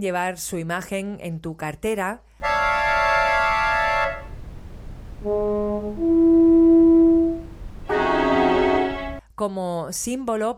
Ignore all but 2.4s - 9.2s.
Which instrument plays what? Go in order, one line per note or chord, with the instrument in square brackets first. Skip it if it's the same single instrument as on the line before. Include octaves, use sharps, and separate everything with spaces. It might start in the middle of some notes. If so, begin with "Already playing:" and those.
[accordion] C#5 D5 E5 F5 A5
[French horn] G#3
E4
[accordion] F2 D#4 [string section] C#4 E5 [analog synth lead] F#4 [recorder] G#4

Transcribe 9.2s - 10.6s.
como símbolo